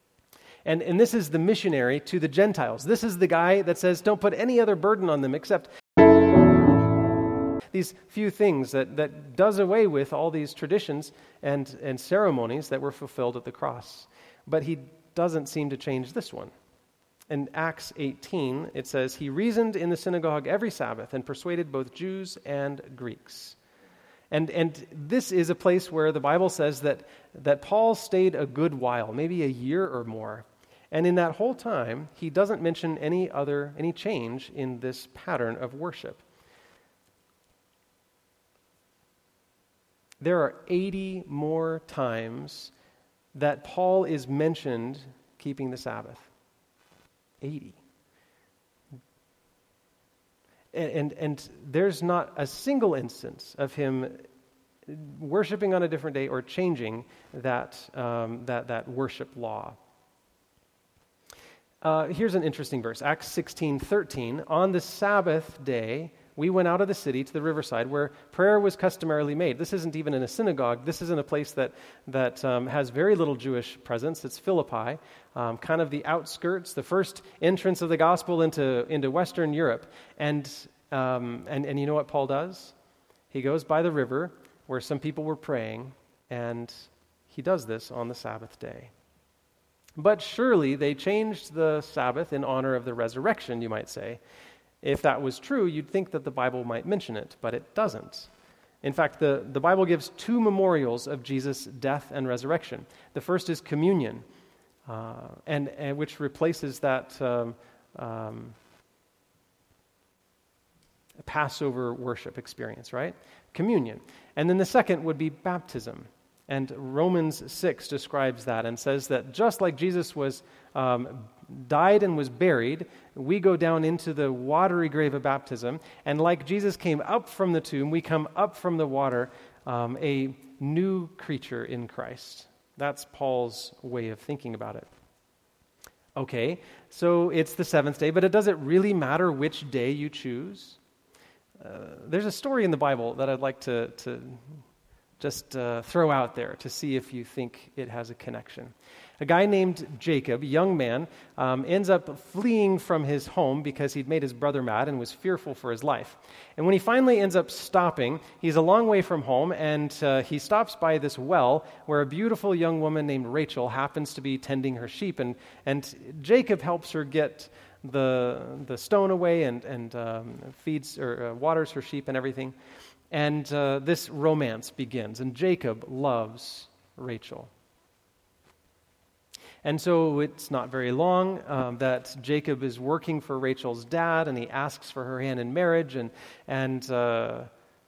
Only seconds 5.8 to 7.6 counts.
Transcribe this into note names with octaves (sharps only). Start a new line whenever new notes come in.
F#1 E4 A4
E2 B2 F#3
A1